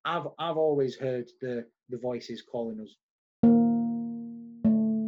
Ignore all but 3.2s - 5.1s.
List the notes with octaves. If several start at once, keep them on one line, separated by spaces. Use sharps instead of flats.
A#3
A3